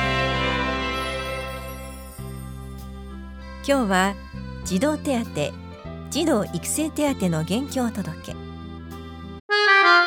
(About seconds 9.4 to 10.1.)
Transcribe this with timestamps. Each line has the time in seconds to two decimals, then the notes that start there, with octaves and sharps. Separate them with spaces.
9.50 G#4
9.67 G4
9.84 F4